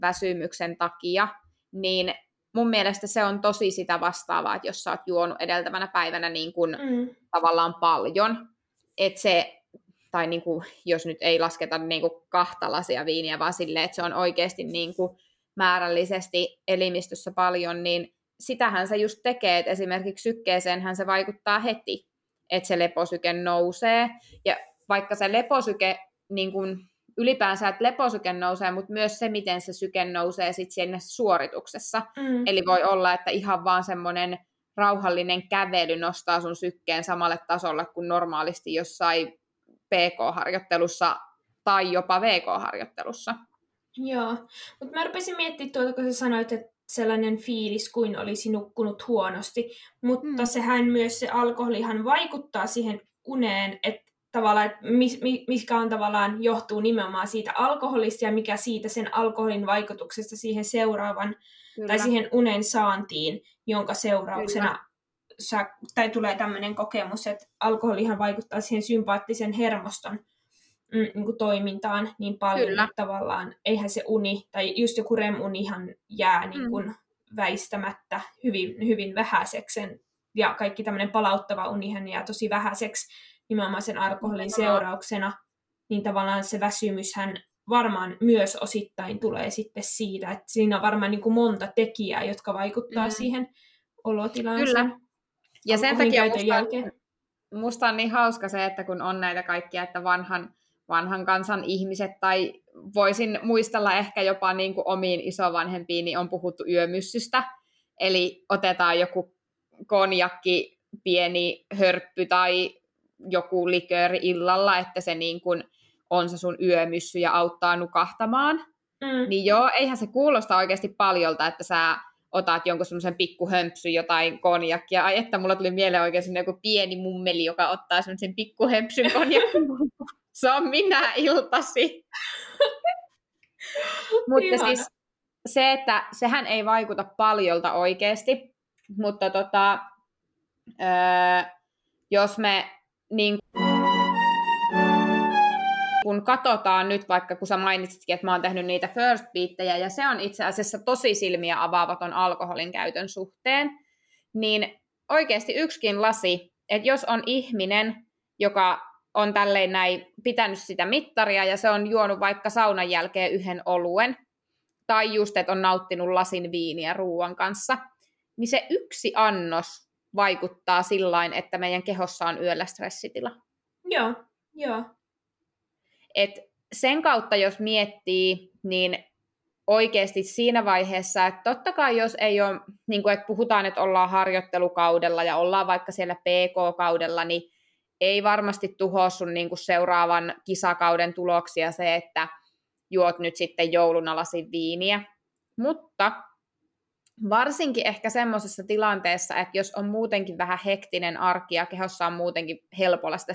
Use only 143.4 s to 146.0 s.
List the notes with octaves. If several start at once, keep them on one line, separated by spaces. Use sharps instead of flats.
F#3 A#3 C#4 B5
B5
A#5
A#5
F#3 A3 D4 A5
G#5
G5